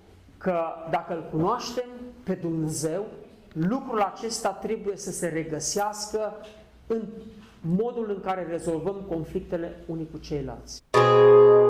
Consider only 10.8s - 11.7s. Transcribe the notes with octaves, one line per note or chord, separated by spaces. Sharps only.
B2 G#3 C4 G#4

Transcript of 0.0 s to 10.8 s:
că dacă îl cunoaștem pe Dumnezeu, lucrul acesta trebuie să se regăsească în modul în care rezolvăm conflictele unii cu ceilalți.